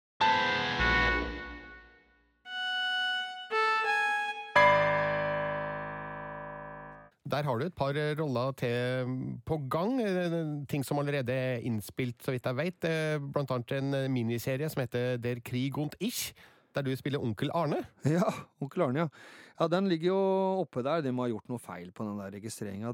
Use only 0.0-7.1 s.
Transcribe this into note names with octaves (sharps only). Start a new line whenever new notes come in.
G#3 B3 C5 A5
A#1 F#4
F#5
A4
G#5
G#1 D5 B5 G#6 C7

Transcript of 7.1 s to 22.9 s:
Der har du et par roller til på gang. Eh, ting som allerede er innspilt, så vidt jeg vet. Blant annet en miniserie som heter Der Krig und Ich der du spiller onkel Arne. Ja, onkel Arne, ja. Ja, Den ligger jo oppe der. De må ha gjort noe feil på den der registreringa.